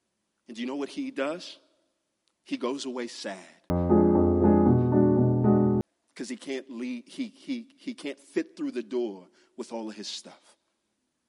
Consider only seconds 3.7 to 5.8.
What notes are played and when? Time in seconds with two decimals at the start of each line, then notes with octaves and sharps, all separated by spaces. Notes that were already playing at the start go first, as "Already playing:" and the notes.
Already playing: F2
3.89 F3 G#3 D4 G#4
4.15 F2
4.40 F3 G#3 D4 G#4
4.66 B2
4.92 G#3 D4 F#4
5.17 B2
5.44 G#3 D4 F#4